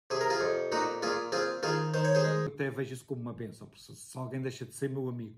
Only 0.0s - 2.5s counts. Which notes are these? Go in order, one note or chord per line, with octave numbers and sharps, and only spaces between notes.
C3 G#4
A#4
F4 G#4
F2
A#2 D#4 F#4
A#2 F4 G#4
C4 F4 G#4
D#3 F4 G#4
D#3 C5
C#5
G#4 C5
G#3